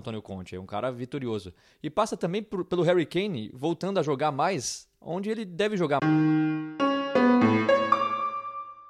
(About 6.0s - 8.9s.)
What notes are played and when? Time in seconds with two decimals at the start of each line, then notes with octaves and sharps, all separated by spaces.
6.02 D#3
6.80 C#4
7.15 B3
7.41 A2
7.69 C#5
7.92 D6